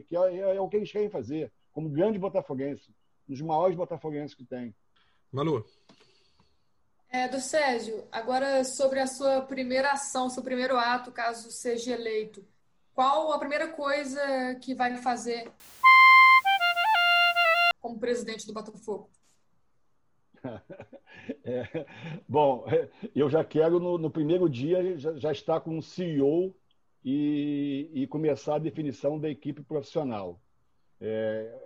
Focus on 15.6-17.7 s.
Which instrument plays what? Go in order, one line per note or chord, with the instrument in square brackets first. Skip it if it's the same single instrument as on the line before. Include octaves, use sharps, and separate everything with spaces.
[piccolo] C6
G5
F5
F5
A5
F5
F5
E5
F5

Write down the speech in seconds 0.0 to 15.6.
que é, é, é, o que eles querem fazer, como grande botafoguense, um dos maiores botafoguenses que tem. Manu. É, do Sérgio, agora sobre a sua primeira ação, seu primeiro ato, caso seja eleito. Qual a primeira coisa que vai fazer